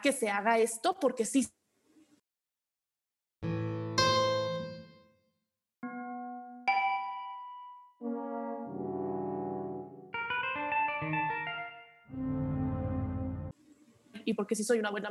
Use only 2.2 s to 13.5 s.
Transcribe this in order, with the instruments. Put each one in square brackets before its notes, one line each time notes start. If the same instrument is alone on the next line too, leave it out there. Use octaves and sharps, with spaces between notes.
[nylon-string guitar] A2 E3
[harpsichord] C5
[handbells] B3
[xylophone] G5 [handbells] B5
[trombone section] A#3 C#4
G2 C#3 E3 F#4
[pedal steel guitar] A#4
B4
C5
D4
A5
D5
D#3
A5
A#4
F5
[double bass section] G#1 F2 A2 D3 C4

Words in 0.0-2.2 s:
que se haga esto porque sí